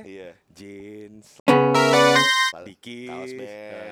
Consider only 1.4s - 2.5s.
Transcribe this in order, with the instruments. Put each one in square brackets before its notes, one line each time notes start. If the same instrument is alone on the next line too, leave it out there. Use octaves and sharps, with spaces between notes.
[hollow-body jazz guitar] C#3 B3 C#4
[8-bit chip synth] A#4 E5
B4 D5 F#5
C6 G6 A#6